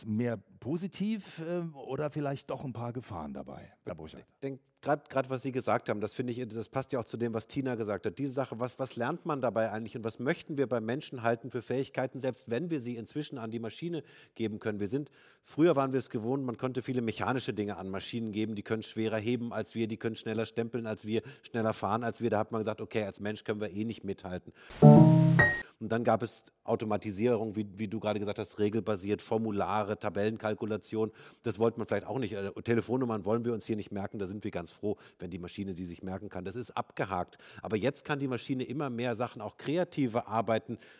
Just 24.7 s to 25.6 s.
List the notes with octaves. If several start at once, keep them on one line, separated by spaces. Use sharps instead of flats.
D3 A3
C3 E3 D#4
A#6